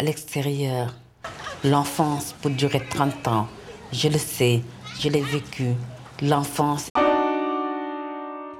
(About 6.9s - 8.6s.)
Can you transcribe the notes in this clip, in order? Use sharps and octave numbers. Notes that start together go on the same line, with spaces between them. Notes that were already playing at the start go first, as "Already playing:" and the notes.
D4 D#4 F#4 F#5 A5 D6